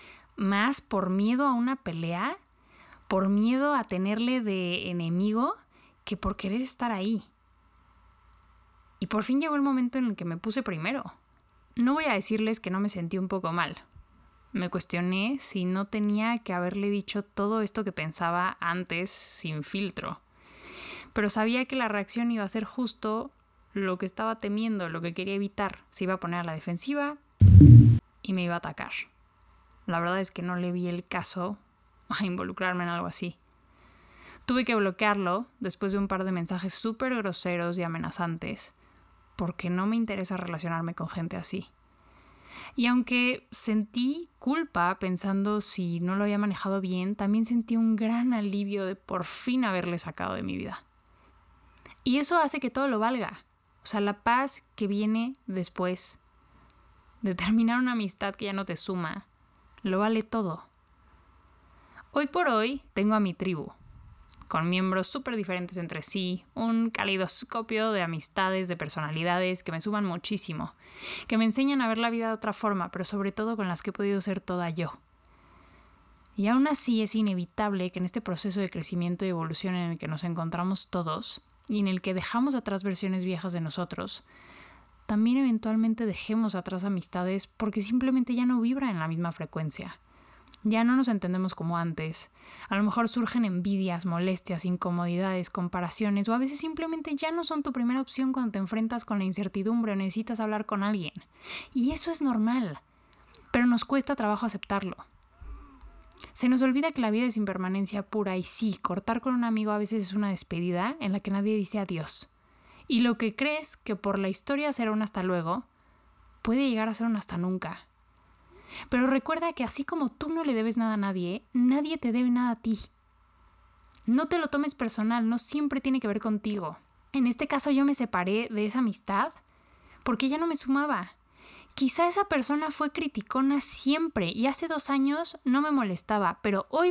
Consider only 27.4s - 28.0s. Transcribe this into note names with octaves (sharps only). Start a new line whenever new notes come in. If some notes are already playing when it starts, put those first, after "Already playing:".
G2
F2
F#2
D3
A#2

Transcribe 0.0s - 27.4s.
más por miedo a una pelea, por miedo a tenerle de enemigo, que por querer estar ahí. Y por fin llegó el momento en el que me puse primero. No voy a decirles que no me sentí un poco mal. Me cuestioné si no tenía que haberle dicho todo esto que pensaba antes sin filtro. Pero sabía que la reacción iba a ser justo lo que estaba temiendo, lo que quería evitar. Se iba a poner a la defensiva